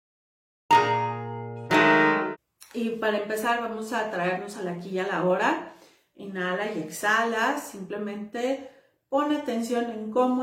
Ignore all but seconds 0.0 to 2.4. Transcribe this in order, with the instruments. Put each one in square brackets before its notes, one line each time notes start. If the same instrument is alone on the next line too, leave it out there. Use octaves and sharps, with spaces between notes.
[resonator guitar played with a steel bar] A#2 G#4 A#5
[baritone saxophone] D#3 [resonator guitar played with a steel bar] F#3 G#3 A3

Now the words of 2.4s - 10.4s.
y para empezar vamos a traernos a la aquí y a la hora, inhala y exhala, simplemente pon atención en cómo